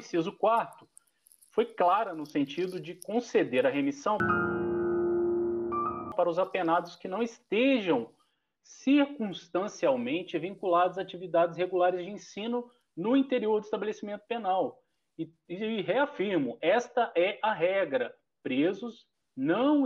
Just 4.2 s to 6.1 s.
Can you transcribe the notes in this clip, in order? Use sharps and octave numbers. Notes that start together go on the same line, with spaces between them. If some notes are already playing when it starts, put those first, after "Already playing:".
Already playing: A#2 F3 G#3 E6 F#6 G6
D#6 F6
D6
D#6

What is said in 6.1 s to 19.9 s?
para os apenados que não estejam circunstancialmente vinculados a atividades regulares de ensino no interior do estabelecimento penal. E, e reafirmo, esta é a regra. Presos não